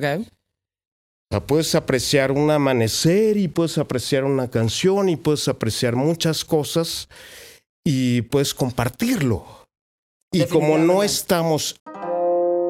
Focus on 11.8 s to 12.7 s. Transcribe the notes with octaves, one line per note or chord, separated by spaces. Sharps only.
D#4
G3
F3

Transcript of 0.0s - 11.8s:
O sea, puedes apreciar un amanecer y puedes apreciar una canción y puedes apreciar muchas cosas y puedes compartirlo. Y como no estamos